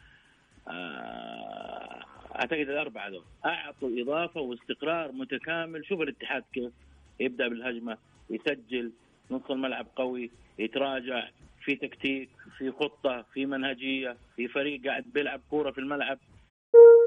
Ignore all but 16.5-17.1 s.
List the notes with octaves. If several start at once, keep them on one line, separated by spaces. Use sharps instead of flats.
A#4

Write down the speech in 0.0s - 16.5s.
آه، أعتقد الأربعة دول. أعطوا إضافة واستقرار متكامل. شوف الاتحاد كيف يبدأ بالهجمة يسجل نص الملعب قوي يتراجع في تكتيك في خطة في منهجية في فريق قاعد بيلعب كورة في الملعب